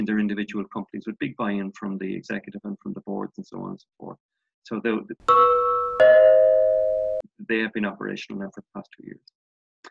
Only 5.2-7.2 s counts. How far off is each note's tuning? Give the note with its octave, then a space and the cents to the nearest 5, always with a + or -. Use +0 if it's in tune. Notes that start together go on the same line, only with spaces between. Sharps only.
B4 -15 C#6 +5 E6 +0
C5 +0 D#5 +15